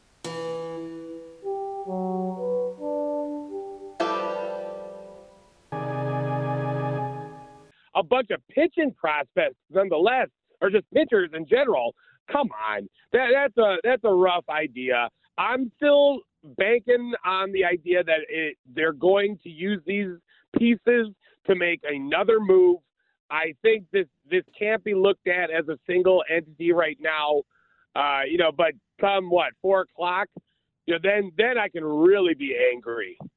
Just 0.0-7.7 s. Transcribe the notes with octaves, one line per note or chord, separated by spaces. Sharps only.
E3
G4
F#3
B4
D4
G4
F3 G3 G4 A4 B4
C3 D#3 G#4 D5 G#5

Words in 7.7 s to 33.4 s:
a bunch of pitching prospects, nonetheless, or just pitchers in general, come on, that, that's a that's a rough idea. I'm still banking on the idea that it, they're going to use these pieces to make another move. I think this this can't be looked at as a single entity right now. Uh, you know, but come what four o'clock, you know, then then I can really be angry.